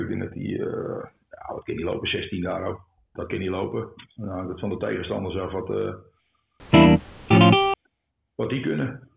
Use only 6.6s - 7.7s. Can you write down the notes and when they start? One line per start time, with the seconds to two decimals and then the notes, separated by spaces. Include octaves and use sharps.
6.73 E2 E3 G3 A#3 D4 E4
7.30 A2 F3 C#4 G4
7.41 F4
7.52 G4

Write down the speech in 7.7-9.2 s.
wat die kunnen.